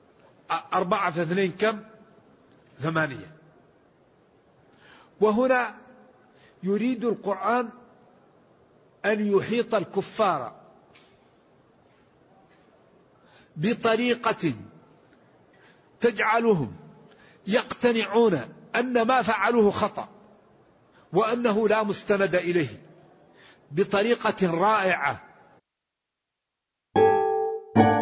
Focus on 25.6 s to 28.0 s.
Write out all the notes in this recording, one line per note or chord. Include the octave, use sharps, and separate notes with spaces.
G4 A4 G#5
A#3 D4 A#4 C#5 F#5 G#5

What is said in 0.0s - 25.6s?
أربعة في اثنين كم؟ ثمانية. وهنا يريد القرآن أن يحيط الكفار بطريقة تجعلهم يقتنعون أن ما فعلوه خطأ وأنه لا مستند إليه بطريقة رائعة.